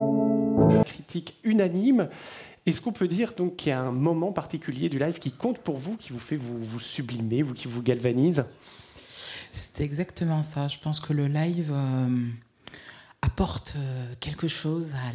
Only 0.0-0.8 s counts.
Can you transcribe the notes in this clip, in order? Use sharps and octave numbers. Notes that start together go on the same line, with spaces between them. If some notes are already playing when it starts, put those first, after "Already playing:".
Already playing: C#3 A3 E5
A2 E3 A3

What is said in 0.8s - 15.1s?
critique unanime. Est-ce qu'on peut dire donc qu'il y a un moment particulier du live qui compte pour vous, qui vous fait vous, vous sublimer, vous, qui vous galvanise? C'est exactement ça. Je pense que le live euh, apporte euh, quelque chose à